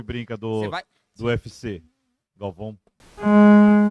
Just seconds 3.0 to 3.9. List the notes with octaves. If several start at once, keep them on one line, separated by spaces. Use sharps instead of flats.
G#3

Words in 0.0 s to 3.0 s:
gente brinca do, vai, do UFC. Galvão,